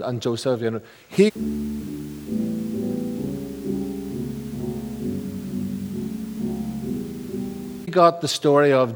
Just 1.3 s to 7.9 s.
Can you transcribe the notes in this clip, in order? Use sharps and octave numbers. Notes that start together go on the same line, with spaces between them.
D2 D3 A3
D2 D3 A3
A1 A2 G3 B3
A1 A2 G3 B3
C#2 C#3 G3 C#4
C#2 C#3 G3 C#4
C#2 B2 A3
C#2 B2 A3
G1 F#2 C#3
G1 F#2 C#3
C#2 C#3 F#3 A3
C#2 C#3 F#3 A3
E2 B2 G3
E2 B2 G3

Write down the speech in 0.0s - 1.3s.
and Joseph, you know, he